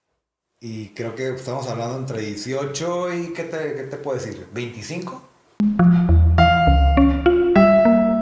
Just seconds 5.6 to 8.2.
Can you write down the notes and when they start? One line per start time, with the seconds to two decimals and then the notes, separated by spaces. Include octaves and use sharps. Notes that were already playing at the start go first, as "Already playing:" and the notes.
Already playing: G#3
5.79 F3
6.09 E2
6.38 E3 F5
6.67 C#2
6.97 C#4
7.26 F4
7.56 G3 E5
7.85 A#3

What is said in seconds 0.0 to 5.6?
Y creo que estamos hablando entre 18 y, ¿qué te, qué te puedo decir? ¿25?